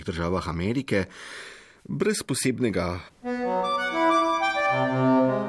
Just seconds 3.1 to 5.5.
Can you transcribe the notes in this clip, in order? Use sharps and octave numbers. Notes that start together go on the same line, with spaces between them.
B3
F#3
D6
F#5
E4
D6
D6
G5
D5
C3
C3
G#3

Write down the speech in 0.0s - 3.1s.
državah Amerike, brez posebnega